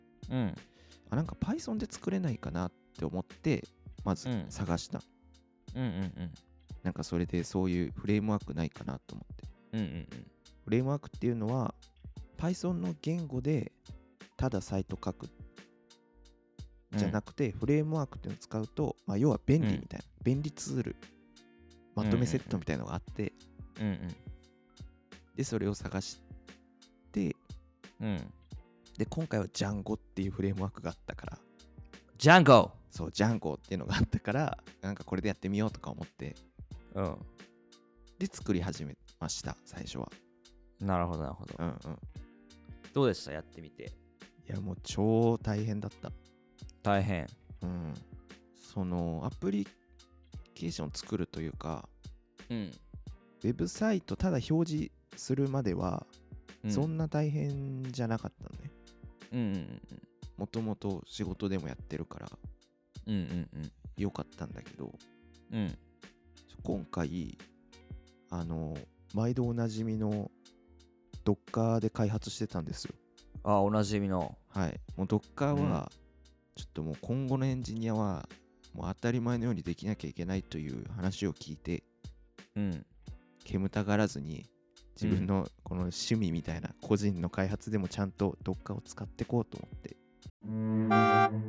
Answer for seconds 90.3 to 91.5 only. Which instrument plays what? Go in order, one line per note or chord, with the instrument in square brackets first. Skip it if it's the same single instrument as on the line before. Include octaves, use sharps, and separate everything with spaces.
[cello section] A2
[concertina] G4 F5 G5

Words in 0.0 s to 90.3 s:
うん。あなんか Python で作れないかなって思って、まずうん。探した。うんうんうん。なんかそれでそういうフレームワークないかなと思って。うんうんフレームワークっていうのは Python の言語で ただサイト書く。うんじゃなくて、フレームワークっていうのを使うと、まあ、要は便利みたいな、便利ツール。まとめセットみたいなのがあって、うんうんで、それを探して、うん。で、今回はジャンゴっていうフレームワークがあったから、ジャンゴそう、ジャンゴっていうのがあったから、なんかこれでやってみようとか思って、うん。で、作り始めました、最初は。なるほど、なるほど。うんうん。どうでした？やってみて。いや、もう超大変だった。大変。うん。その、アプリケーションを作るというか、うん。ウェブサイトただ表示するまでは、うんそんな大変じゃなかったのね。うんうんもともと仕事でもやってるからうん。うんうんよかったんだけど、うん。うん。今回、あの、毎度おなじみの Docker で開発してたんですよ。あ、おなじみの。はい。もう Docker は、ちょっともう今後のエンジニアは、もう当たり前のようにできなきゃいけないという話を聞いて、うん。煙たがらずに、自分のこの趣味みたいな個人の開発でもちゃんと Docker を使ってこうと思って、